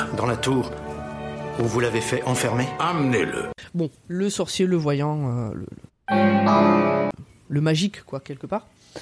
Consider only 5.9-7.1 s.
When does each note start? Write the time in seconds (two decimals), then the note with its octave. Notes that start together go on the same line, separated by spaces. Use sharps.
6.08 G#2 F3 G3 C#4 G5
6.46 C#3 F3 G#3 D4 E4 G#4